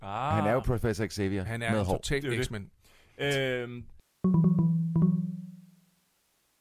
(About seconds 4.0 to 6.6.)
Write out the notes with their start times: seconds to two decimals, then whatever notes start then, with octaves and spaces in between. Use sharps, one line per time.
4.24 F#3
4.34 E3
4.44 F#3
4.59 E3
4.96 E3
5.02 F#3